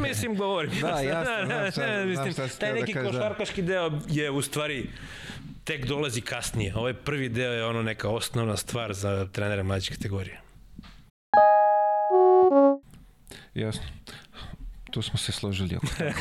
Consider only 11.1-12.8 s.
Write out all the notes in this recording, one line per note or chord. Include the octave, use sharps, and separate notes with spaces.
D#5 G#5
F#4
C#4